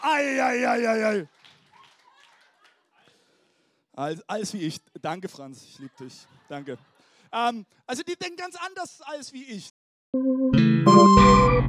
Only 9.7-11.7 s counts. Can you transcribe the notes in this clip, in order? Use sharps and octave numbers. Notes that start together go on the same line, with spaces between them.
C4
C#3 E3 A3
G3 G#3 F4 D5 C6
F1 A#1 C3 B4 D6